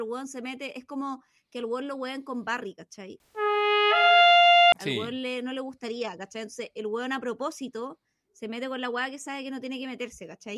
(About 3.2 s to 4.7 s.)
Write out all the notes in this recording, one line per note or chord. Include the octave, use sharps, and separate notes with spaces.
G#4
F5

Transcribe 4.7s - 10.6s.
Al Sí. weón le, no le gustaría, ¿cachai? Entonces el weón a propósito se mete con la weá que sabe que no tiene que meterse, ¿cachai?